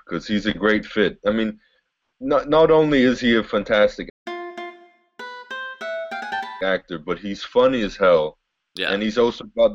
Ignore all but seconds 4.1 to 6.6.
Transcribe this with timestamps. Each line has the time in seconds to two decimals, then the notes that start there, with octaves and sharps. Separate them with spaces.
4.27 F4
4.57 F4
5.19 B4
5.51 C5
5.81 E5 F#5
6.11 F5 G5
6.22 F#5 G#5
6.32 G5 A5
6.42 A5 B5